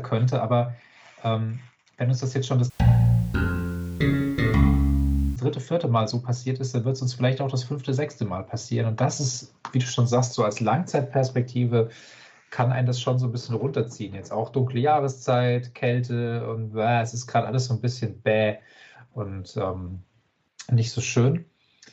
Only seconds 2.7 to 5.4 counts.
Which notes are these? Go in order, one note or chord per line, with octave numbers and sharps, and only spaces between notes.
A#1
F2
C#3
A2
C#2